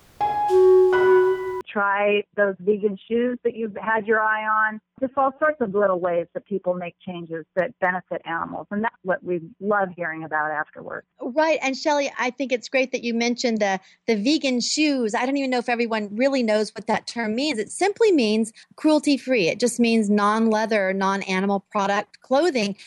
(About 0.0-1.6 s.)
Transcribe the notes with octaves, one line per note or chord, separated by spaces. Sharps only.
G#5
F#4
B5 F#6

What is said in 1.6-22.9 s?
try those vegan shoes that you've had your eye on just all sorts of little ways that people make changes that benefit animals and that's what we love hearing about afterwards Right. And Shelley, I think it's great that you mentioned the, the vegan shoes. I don't even know if everyone really knows what that term means. It simply means cruelty free. It just means non leather, non animal product clothing.